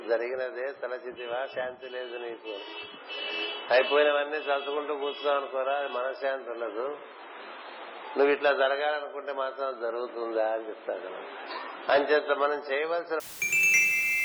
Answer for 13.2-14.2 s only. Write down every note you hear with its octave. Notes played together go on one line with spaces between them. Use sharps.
D7
E7
D7
C7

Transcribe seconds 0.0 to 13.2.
జరిగినదే తలచితివా శాంతి లేదు నీకు అయిపోయినవన్నీ తలుచుకుంటూ కూర్చున్నావు అనుకోరా అది మనశ్శాంతి ఉండదు. నువ్వు ఇట్లా జరగాలనుకుంటే మాత్రం అది జరుగుతుందా అని చెప్తాను అని అంచేత మనం చేయవలసిన